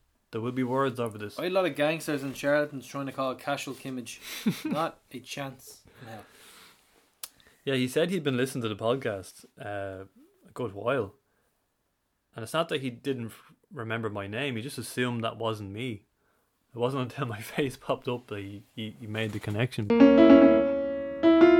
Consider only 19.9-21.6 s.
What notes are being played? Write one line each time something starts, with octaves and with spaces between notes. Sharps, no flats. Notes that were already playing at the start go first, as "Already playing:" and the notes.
Already playing: A#3
C#4
E4
C#4
C#4
E4
F4